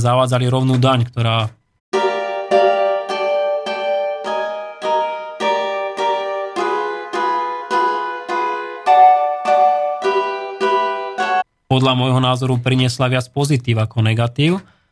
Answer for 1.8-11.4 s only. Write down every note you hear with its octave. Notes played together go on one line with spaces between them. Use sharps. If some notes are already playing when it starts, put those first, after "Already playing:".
G4 A#4 D5 F5
G4 A#4 D5 F5
A4 D5 G5
A4 D5 G5
A#4 D#5 G#5
A#4 D#5 G#5
G4 A#4 D5
G4 A#4 D5
F4 G#4 B4
F4 G#4 B4
F4 G#4 B4
F4 G#4 B4
D5 F#5 A5 D6
D5 F#5 A5 D6
G4 B4 E5
G4 B4 E5
A4 C#5 F#5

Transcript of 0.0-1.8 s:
zavádzali rovnú daň, ktorá